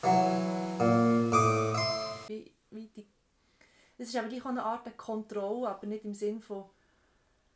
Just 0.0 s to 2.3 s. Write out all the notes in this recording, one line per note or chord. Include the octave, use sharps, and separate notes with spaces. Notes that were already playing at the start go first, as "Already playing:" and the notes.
E3 F#3
A#2
A2 D6 D#6
E5 C6